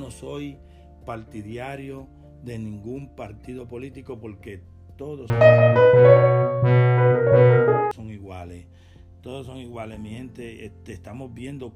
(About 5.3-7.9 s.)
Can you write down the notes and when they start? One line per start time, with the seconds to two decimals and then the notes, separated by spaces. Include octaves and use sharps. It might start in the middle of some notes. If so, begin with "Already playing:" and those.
Already playing: A#2
5.41 D#5
5.58 D#5
5.76 B4
5.93 B2 B4
6.05 C#5
6.17 C#5
6.62 B2
6.98 B4
7.15 A#4
7.27 C#5
7.32 B2 B4
7.50 A#4
7.68 G#4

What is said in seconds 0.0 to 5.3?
no soy partidario de ningún partido político porque todos